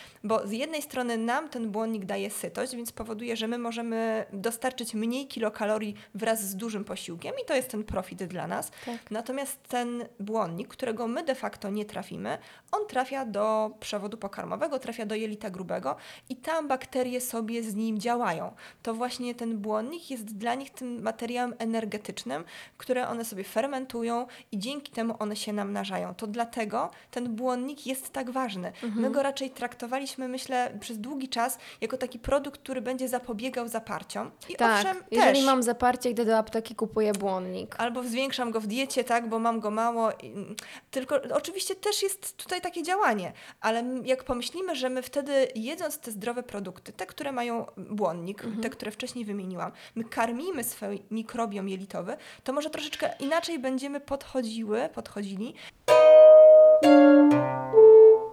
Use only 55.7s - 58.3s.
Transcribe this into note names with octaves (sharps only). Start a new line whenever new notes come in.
B3 D#4 D#5
D4 C#5 F5
C3
A4